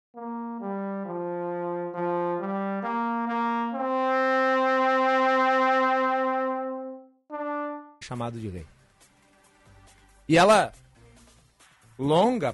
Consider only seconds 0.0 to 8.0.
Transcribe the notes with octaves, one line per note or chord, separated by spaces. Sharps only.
A#3
G3
F3
F3
G3
A#3
A#3
C4
D4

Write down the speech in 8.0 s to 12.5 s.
chamado de rei. E ela, longa,